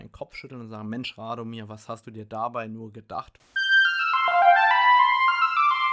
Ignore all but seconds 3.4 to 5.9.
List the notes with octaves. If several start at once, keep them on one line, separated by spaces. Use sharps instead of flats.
G6
F6
E6
C6
F5
G5
A5
B5
C6
F6
E6
D6
C6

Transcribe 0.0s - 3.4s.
den Kopf schütteln und sagen, Mensch, Radomir, was hast du dir dabei nur gedacht?